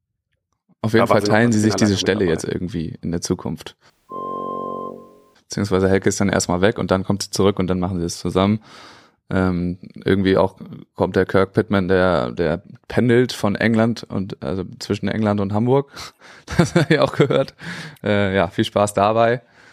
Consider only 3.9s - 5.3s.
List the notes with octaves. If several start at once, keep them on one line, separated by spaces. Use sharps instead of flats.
F#1 C6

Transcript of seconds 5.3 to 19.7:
Beziehungsweise Helke ist dann erstmal weg und dann kommt sie zurück und dann machen sie es zusammen. Ähm, irgendwie auch kommt der Kirk Pittman, der, der pendelt von England und also zwischen England und Hamburg. Das habe ich auch gehört. Äh, ja, viel Spaß dabei.